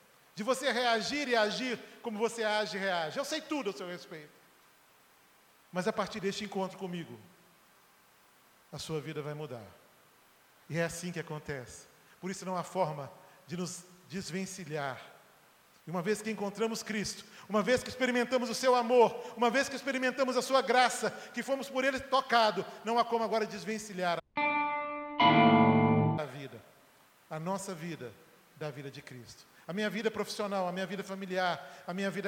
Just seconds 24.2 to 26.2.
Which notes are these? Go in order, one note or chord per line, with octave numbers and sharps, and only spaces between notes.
D4
D#2 A2 C#4 D4 F5 B5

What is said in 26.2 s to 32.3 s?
a vida. A nossa vida da vida de Cristo a minha vida profissional, a minha vida familiar, a minha vida